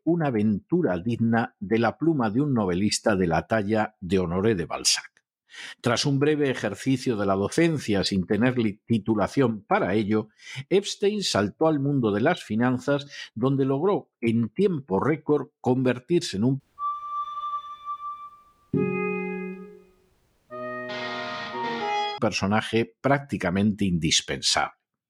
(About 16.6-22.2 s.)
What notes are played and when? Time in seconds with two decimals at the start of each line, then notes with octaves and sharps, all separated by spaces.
16.79 D6
18.73 F#3 G#4
20.51 B2 D#5
20.90 G#3 A#3
21.52 B2 A#5
21.64 D2 E3 A#3
21.80 G#4 E5 G#5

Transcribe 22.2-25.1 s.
personaje prácticamente indispensable.